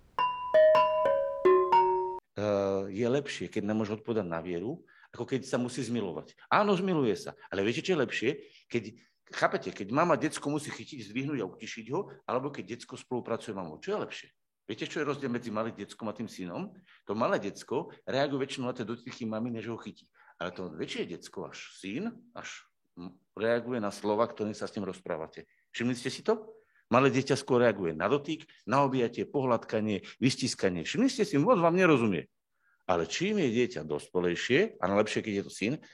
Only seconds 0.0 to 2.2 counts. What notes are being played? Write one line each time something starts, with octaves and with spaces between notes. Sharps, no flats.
B5
D#5
B5
C#5
F#4
A#5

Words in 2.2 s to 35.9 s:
e, je lepšie, keď nemôže odpovedať na vieru, ako keď sa musí zmilovať. Áno, zmiluje sa. Ale viete, čo je lepšie? Keď, chápete, keď mama decko musí chytiť, zdvihnúť a utišiť ho, alebo keď decko spolupracuje mamou. Čo je lepšie? Viete, čo je rozdiel medzi malým deckom a tým synom? To malé decko reaguje väčšinou na tie dotyky mamy, než ho chytí. Ale to väčšie decko, až syn, až reaguje na slova, ktorým sa s ním rozprávate. Všimli ste si to? Malé dieťa skôr reaguje na dotyk, na objatie, pohľadkanie, vystiskanie. Všimli ste si, moc vám nerozumie. Ale čím je dieťa dospelejšie, a najlepšie, keď je to syn,